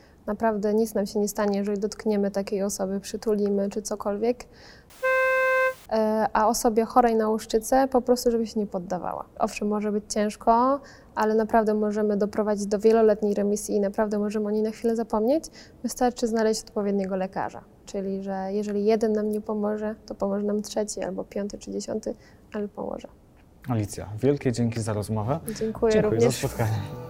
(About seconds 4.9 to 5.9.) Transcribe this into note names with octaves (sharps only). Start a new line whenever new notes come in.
C5